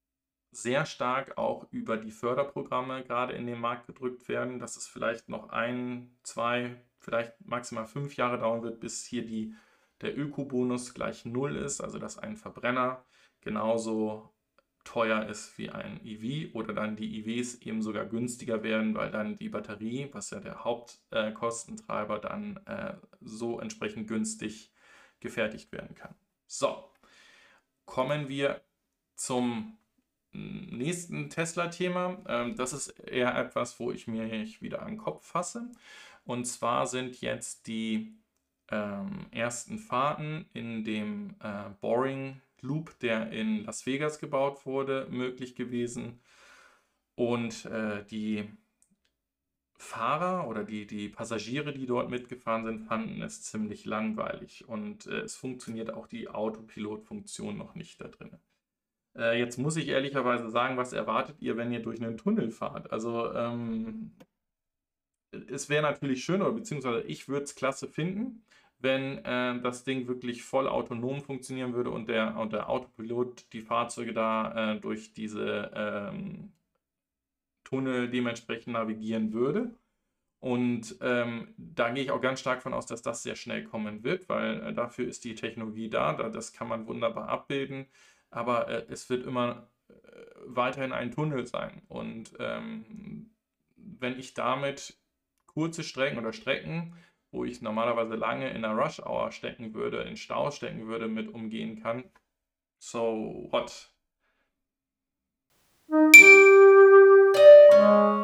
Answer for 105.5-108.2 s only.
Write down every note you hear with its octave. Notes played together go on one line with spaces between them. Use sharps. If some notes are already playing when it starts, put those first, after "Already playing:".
D#4
G4 D7
D5 D#5
G#3 C#4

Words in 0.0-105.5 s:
sehr stark auch über die Förderprogramme gerade in den Markt gedrückt werden, dass es vielleicht noch ein, zwei, vielleicht maximal fünf Jahre dauern wird, bis hier die, der Ökobonus gleich null ist, also dass ein Verbrenner genauso teuer ist wie ein EV oder dann die EVs eben sogar günstiger werden, weil dann die Batterie, was ja der Hauptkostentreiber, äh, dann äh, so entsprechend günstig gefertigt werden kann. So, kommen wir zum nächsten Tesla-Thema. Ähm, das ist eher etwas, wo ich mir wieder an den Kopf fasse. Und zwar sind jetzt die ähm, ersten Fahrten in dem äh, Boring Loop, der in Las Vegas gebaut wurde, möglich gewesen. Und äh, die Fahrer oder die, die Passagiere, die dort mitgefahren sind, fanden es ziemlich langweilig. Und äh, es funktioniert auch die Autopilot-Funktion noch nicht da drin. Äh, jetzt muss ich ehrlicherweise sagen, was erwartet ihr, wenn ihr durch einen Tunnel fahrt? Also ähm, es wäre natürlich schöner, beziehungsweise ich würde es klasse finden, wenn äh, das Ding wirklich voll autonom funktionieren würde und der, und der Autopilot die Fahrzeuge da äh, durch diese ähm, Tunnel dementsprechend navigieren würde. Und ähm, da gehe ich auch ganz stark von aus, dass das sehr schnell kommen wird, weil äh, dafür ist die Technologie da, da, das kann man wunderbar abbilden, aber äh, es wird immer äh, weiterhin ein Tunnel sein. Und ähm, wenn ich damit kurze Strecken oder Strecken wo ich normalerweise lange in der Rush Hour stecken würde, in Stau stecken würde, mit umgehen kann. So what?